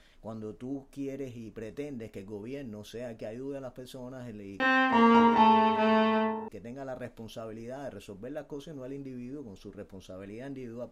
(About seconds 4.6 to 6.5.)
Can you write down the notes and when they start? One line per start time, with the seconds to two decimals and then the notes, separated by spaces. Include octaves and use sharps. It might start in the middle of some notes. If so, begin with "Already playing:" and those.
Already playing: C4
4.92 A#3 A#5
5.15 A#5
5.36 A3 A5
5.78 A3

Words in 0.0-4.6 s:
Cuando tú quieres y pretendes que el gobierno sea que ayude a las personas y